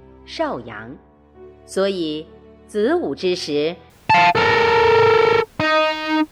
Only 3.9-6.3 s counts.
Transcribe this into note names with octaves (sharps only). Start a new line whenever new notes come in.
F5 A5
A4 A#4
D#4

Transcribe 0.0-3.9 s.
少阳。所以子午之时